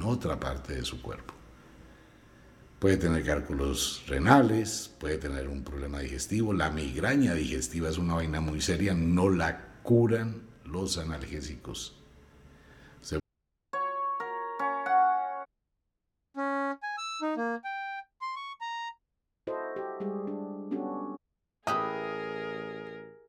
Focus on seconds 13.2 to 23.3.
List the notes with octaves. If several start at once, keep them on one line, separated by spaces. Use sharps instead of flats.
C#5
A#4
C#4
F#5
C#4
G#5
E6
D#4
A#3
G5
C6
C#6
A#5
E4 F#4 A4 C5 D#5
F#4 G4
G3 G#3 G4 G#4
D4
B3 C#4 D4 F#4 G4 A4
A1 E4 G4 G#4 A#4 B4 D#6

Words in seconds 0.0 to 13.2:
otra parte de su cuerpo. Puede tener cálculos renales, puede tener un problema digestivo. La migraña digestiva es una vaina muy seria, no la curan los analgésicos. Se